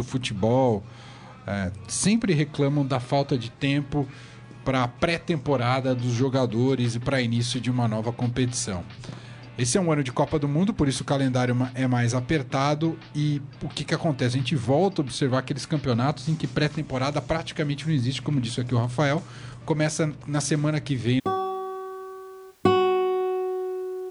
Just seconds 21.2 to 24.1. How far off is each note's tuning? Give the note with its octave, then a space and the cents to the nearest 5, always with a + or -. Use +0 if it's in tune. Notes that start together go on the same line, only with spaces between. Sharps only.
F#4 +45
F#4 +5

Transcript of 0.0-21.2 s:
futebol eh, sempre reclamam da falta de tempo para a pré-temporada dos jogadores e para início de uma nova competição. Esse é um ano de Copa do Mundo, por isso o calendário é mais apertado. E o que, que acontece? A gente volta a observar aqueles campeonatos em que pré-temporada praticamente não existe, como disse aqui o Rafael. Começa na semana que vem